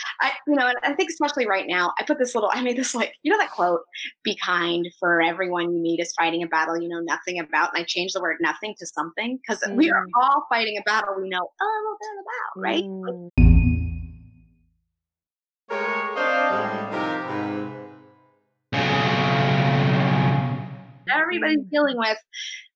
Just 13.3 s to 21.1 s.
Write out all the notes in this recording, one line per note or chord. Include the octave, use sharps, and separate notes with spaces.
A1 E2 D#7
G#3 A3 G4 A#4 C#5
C4 D4 C5 D#5 F5
A2 G3 G#3
C3 D#3 F3 D#4 G4 A#4
G#2 C3 B4
B1 C#3